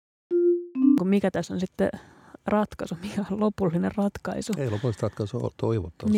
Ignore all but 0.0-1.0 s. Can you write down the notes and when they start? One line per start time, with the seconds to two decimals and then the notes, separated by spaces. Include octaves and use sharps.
0.31 F4
0.75 C4
0.82 D4